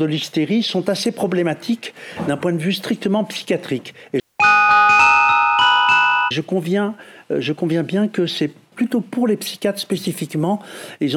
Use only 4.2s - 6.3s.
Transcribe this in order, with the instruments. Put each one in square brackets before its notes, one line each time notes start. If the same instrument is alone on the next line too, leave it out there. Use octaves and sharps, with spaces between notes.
[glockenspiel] G#5 D#6 F#6 D#7
G#5 D#6 F#6
D#7
A#5 E6 E7
A#5 E6
B5 F#6 F#7
B5 F#6 E7